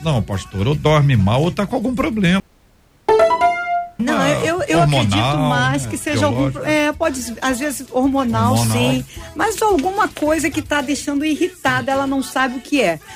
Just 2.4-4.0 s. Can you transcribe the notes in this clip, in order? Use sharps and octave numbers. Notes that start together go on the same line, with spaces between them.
A4
E5
B5
F5